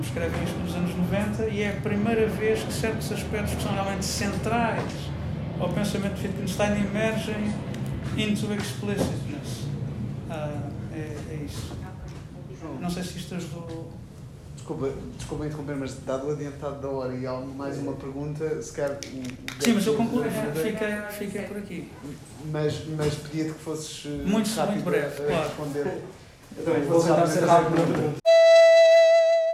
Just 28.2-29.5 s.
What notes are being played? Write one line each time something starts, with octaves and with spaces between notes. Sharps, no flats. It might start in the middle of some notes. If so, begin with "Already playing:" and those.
E5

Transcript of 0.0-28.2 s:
escrevem isto nos anos 90 e é a primeira vez que certos aspectos que são realmente centrais ao pensamento de Wittgenstein emergem into explicitness. Uh, é, é isso. Não sei se isto ajudou. Desculpa, desculpa interromper, mas dado o adiantado da hora e há mais uma pergunta, se quer. Sim, mas eu concluí, fiquei, fiquei por aqui. Mas, mas pedia-te que fosses eh, muito, rápido muito breve, a claro. Eu também vou tentar ser rápido na pergunta.